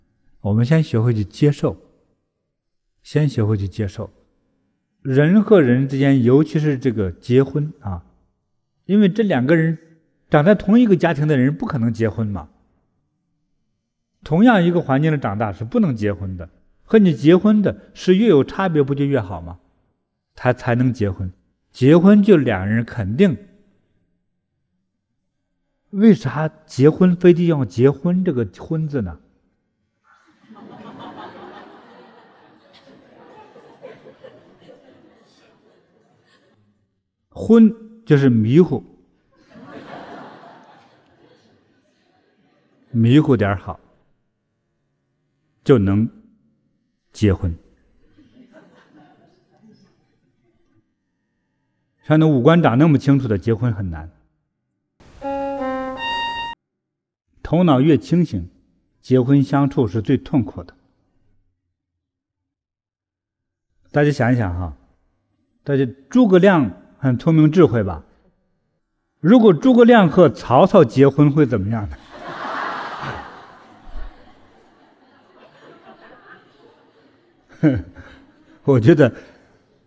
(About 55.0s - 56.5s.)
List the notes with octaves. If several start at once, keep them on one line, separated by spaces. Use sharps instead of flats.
C#4
C4
A#5